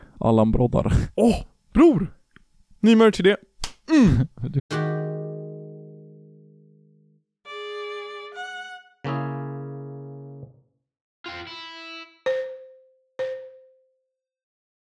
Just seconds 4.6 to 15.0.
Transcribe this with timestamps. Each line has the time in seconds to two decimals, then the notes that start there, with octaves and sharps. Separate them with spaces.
4.71 D#3 G#3 F#4 G4
7.46 G#4 D5
8.34 F#5
9.04 C#3 A#3 C#4 E4 G#4
11.26 F4 G5
11.47 E4
12.26 C5
13.19 C5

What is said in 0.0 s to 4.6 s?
Allan broddar. Åh, bror! Ny merch idé. Du